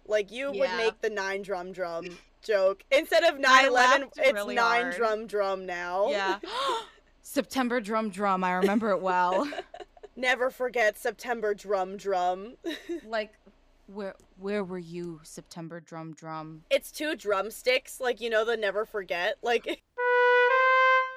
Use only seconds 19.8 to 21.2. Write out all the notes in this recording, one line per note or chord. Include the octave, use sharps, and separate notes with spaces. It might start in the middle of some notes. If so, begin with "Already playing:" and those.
B4
C5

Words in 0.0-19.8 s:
Like you would make the nine drum drum joke instead of nine eleven. It's really nine hard. drum drum now. Yeah. September drum drum. I remember it well. Never forget September drum drum. like, where where were you, September drum drum? it's two drumsticks, like you know the never forget. Like